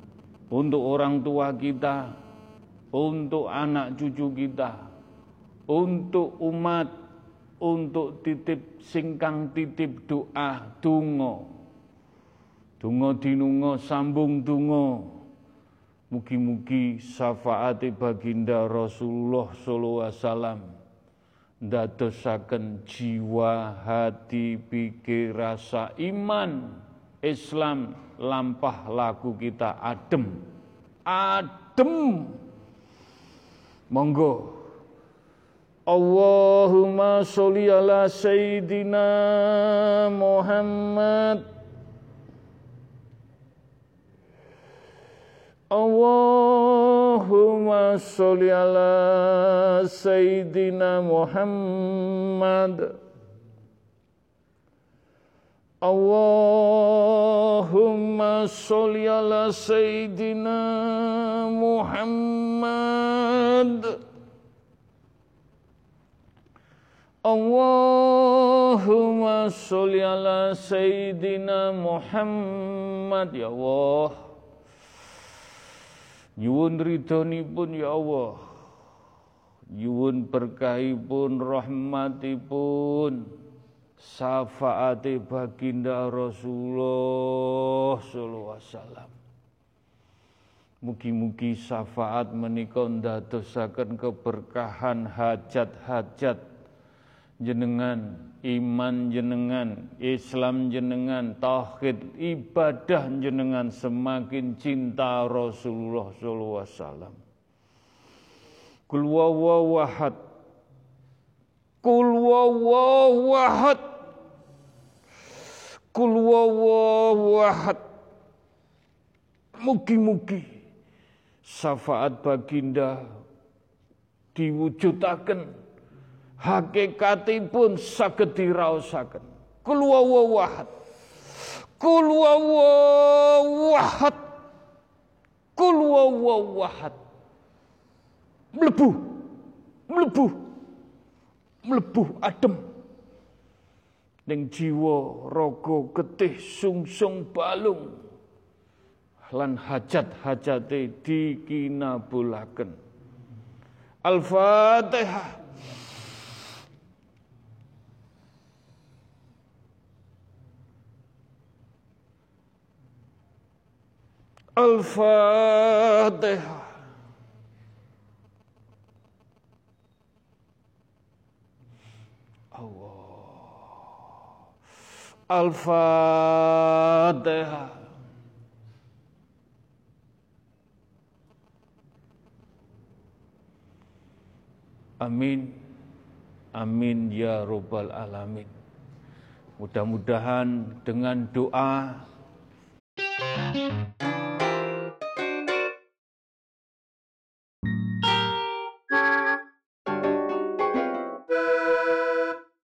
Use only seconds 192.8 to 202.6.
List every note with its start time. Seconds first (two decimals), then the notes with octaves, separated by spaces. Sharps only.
192.99 G4
193.19 G4 C5
193.35 C#2 F4
193.54 C#4
193.70 G#2
194.00 C#3 E3 D4
194.39 E3 F4 G4 A#4 C5
195.01 D#5
195.17 D4 F#4 C5
195.47 F#4 A#4 C5 D5 F#5
197.63 F#2 A2 A#6
198.03 G4 A#4
198.90 C#4 G4 A4 G#6
199.86 G2 D3 F#4 G4 C#5 F6
200.03 D4 F#4 G4 C#5 D#5
200.29 D#4 F#4
200.59 G#4 B4 C5 G5 G#5 C#6
200.74 C4 F4 B4 C#5 D#5 F5
200.94 E4
201.30 E4 B4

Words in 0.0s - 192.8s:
untuk orang tua kita, untuk anak cucu kita, untuk umat, untuk titip singkang titip doa dungo. Dungo dinungo sambung dungo. Mugi-mugi syafaat baginda Rasulullah sallallahu alaihi wasallam ndadosaken jiwa hati pikir rasa iman Islam lampah laku kita adem. Adem. Monggo. Allahumma sholli ala sayyidina Muhammad Allahumma sholli ala Sayyidina Muhammad. Allahumma sholli ala Sayyidina Muhammad. Allahumma sholli ala Sayyidina Muhammad. Ya Allah Nyuwun pun ya Allah. Nyuwun berkahipun rahmatipun syafaati baginda Rasulullah sallallahu alaihi wasallam. Mugi-mugi syafaat menika ndadosaken keberkahan hajat-hajat jenengan iman jenengan, Islam jenengan, tauhid ibadah jenengan semakin cinta Rasulullah sallallahu alaihi wasallam. Kul wawahad Kul wawahad Kul wawahad Mugi-mugi syafaat baginda diwujudaken hakikatipun saged diraosaken kul wawahad kul wawahad kul wawahad mlebu. Mlebu. Mlebu adem. Ning jiwa raga getih sungsung balung. Lan hajat-hajate dikinabulaken. Al-Fatihah الفاتحة الله الفاتحة Amin. Amin ya robbal alamin. Mudah-mudahan dengan doa